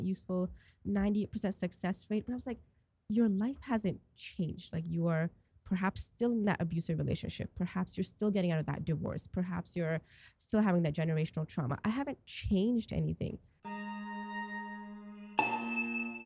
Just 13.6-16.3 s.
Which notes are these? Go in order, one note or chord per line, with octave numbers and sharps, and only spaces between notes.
G#3 A#5
A#3 F4 A5 E7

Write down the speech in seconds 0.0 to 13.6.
useful, 98% success rate. But I was like, your life hasn't changed. Like, you are perhaps still in that abusive relationship. Perhaps you're still getting out of that divorce. Perhaps you're still having that generational trauma. I haven't changed anything.